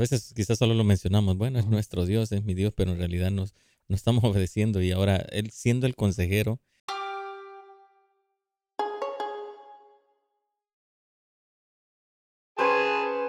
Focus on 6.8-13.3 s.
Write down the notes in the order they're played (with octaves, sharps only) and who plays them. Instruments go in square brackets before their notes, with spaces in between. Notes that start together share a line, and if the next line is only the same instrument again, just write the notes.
[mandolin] G4 G5 D6 F6
[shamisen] G#4
C#5
G#4
[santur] C#4 B4 C5 [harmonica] G#4 G#5 A5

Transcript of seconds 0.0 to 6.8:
veces quizás solo lo mencionamos, bueno, es nuestro Dios, es mi Dios, pero en realidad nos, no estamos obedeciendo y ahora Él siendo el consejero,